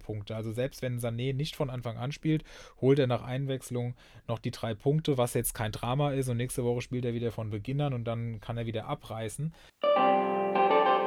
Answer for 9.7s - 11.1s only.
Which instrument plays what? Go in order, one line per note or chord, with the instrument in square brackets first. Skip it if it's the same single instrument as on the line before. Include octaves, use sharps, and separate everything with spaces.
[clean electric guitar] D5
F2 C3 G3 G4 C5
G4 C5
A4 D5
G4 C5